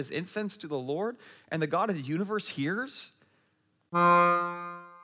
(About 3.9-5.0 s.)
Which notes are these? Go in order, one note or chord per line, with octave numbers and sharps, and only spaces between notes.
F3